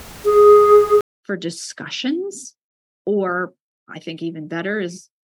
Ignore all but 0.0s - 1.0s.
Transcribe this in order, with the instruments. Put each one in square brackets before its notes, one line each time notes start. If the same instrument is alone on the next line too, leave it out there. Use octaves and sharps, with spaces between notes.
[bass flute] G#4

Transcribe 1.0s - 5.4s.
for discussions or i think even better is